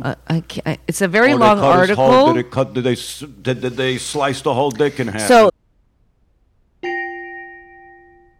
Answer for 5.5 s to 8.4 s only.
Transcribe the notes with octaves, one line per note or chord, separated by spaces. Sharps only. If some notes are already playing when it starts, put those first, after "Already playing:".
F4 G5 A#6 D7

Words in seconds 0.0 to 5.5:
Uh, I can't, it's a very Or they long cut his whole- article. did, it cut, did they s- did, did they slice the whole dick in half? So